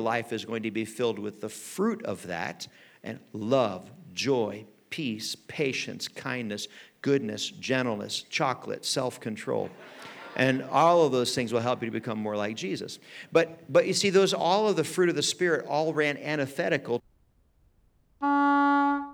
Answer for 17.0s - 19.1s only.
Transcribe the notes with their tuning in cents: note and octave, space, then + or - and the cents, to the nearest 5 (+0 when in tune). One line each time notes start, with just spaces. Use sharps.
C#4 +40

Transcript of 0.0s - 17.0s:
life is going to be filled with the fruit of that and love, joy, peace, patience, kindness, goodness, gentleness, chocolate, self control. And all of those things will help you to become more like Jesus. But, but you see, those all of the fruit of the Spirit all ran antithetical